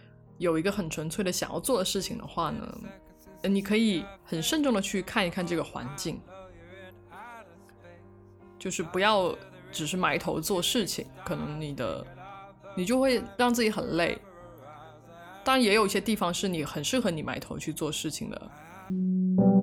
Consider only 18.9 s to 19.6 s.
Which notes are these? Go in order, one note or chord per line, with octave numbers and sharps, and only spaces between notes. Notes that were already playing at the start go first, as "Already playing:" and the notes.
Already playing: F#3
B2 G3 B3